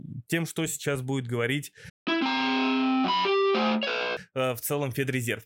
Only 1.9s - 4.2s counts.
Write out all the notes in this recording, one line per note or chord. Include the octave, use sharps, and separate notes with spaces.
E4
C4 A#5
F#2 B5
G4
A3 C5
B4 C#5